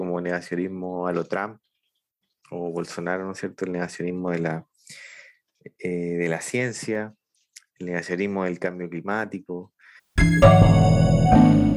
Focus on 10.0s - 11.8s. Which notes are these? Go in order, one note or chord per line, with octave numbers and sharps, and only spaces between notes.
E3 D4 G#6 C7
G#2 D#3 F3 C#5 E5 F#5 D6
E1
G#1 F3 A3 B3 D4